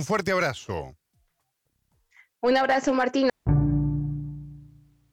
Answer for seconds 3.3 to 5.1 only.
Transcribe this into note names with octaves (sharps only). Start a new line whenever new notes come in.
A#1 D3